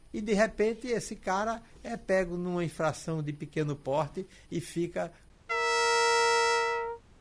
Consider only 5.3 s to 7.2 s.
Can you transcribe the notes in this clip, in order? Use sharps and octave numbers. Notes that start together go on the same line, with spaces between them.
A#4 E5